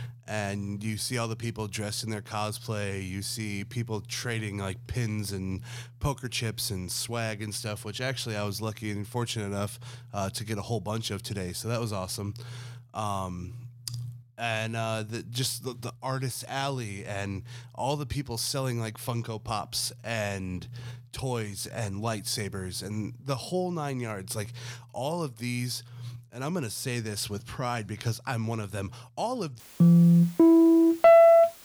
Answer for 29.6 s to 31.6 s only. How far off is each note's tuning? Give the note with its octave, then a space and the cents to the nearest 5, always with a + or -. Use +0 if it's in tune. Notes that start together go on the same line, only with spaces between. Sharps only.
F3 -40
E4 +0
E5 +25